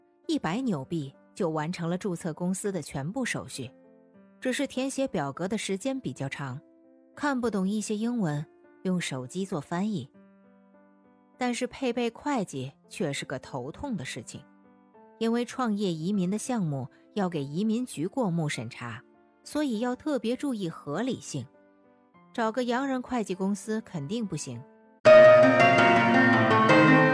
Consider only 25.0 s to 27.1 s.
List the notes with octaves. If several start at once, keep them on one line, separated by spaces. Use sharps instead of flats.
A#2 D#5
A#2
C4
F#3 F5
A#2
A#2
C4
A2
A3
D#3 C5
C4